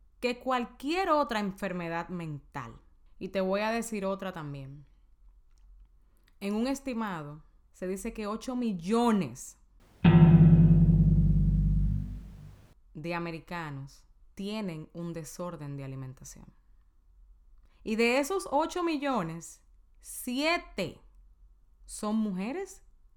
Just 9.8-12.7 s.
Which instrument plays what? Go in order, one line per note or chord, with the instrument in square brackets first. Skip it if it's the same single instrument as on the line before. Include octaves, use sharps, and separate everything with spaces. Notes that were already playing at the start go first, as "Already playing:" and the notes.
[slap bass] G1 E3 F3